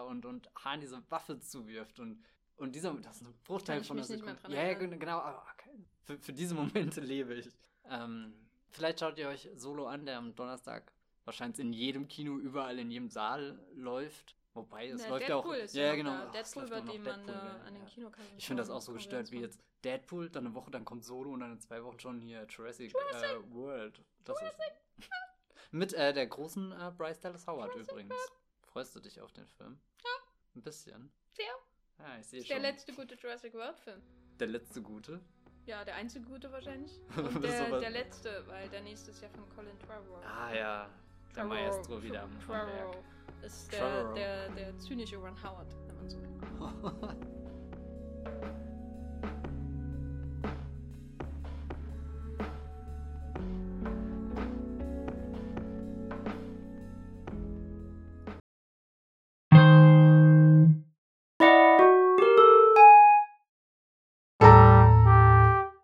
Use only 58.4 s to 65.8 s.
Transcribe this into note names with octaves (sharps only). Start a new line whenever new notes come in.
D#3 C5
E4 D5 D#5 F#5
F#4
G4 A#4
A4
G#5
D#2 A2 G3 A4 A#5
G4